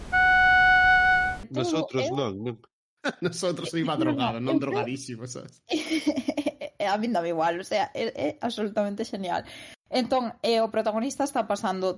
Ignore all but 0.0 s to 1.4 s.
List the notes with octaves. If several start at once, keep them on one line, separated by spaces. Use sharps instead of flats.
F#5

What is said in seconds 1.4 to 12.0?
Eh, todo. Nosotros eu... non, non. Nosotros iba drogado, non drogadísimo, sabes? Eh, eh, a mí dame igual, o sea, é, é absolutamente genial. Entón, e o protagonista está pasando